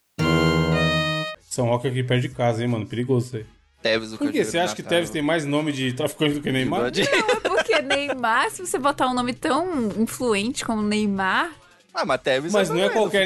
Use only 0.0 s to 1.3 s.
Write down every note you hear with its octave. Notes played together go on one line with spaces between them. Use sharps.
E2 D#3 C6 F6
D#5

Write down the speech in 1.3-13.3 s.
São Roque aqui perto de casa, hein, mano? Perigoso isso aí. Tevez do Por? Cajueiro. Você acha que Tevez tem mais nome de traficante do que Neymar? De... Porque Neymar, se você botar um nome tão influente como Neymar, Ah, mas Tevez Mas não é qualquer.